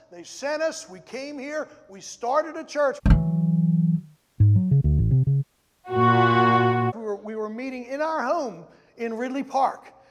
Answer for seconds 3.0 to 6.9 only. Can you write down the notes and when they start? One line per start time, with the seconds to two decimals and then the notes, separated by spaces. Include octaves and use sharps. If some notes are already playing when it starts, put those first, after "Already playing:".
3.06 E3 F#3
4.40 G#2
4.56 F#3
4.71 C#3
4.84 D2
4.98 A1
5.11 C3
5.27 C#3
5.91 A#2 F#4